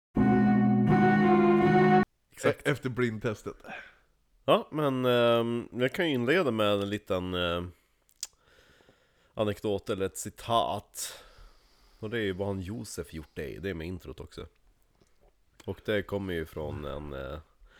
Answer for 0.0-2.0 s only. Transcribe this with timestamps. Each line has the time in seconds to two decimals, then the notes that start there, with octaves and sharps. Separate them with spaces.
0.17 B2 G#3 C4 F#4
0.88 D#3 G#3 C#4 F#4
1.24 F4
1.61 D#3 G#3 C#4 F#4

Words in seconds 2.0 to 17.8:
Exakt. E- Efter blindtestet. Ja, men ehm, jag kan ju inleda med en liten eh, anekdot eller ett citat. Och det är ju vad han Josef gjort dig, det är med introt också. Och det kommer ju från en, eh,